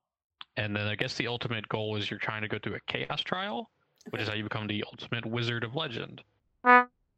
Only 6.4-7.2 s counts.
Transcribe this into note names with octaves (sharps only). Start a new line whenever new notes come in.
B3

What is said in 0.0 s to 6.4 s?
and then I guess the ultimate goal is you're trying to go through a chaos trial, which is how you become the ultimate wizard of legend.